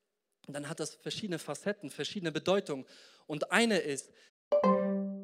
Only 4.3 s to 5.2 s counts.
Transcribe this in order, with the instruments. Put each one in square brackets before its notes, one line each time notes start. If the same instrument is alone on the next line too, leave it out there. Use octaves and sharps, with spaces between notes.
[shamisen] D5
[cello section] G3 [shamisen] C5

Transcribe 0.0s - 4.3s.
dann hat das verschiedene Facetten, verschiedene Bedeutungen. Und eine ist,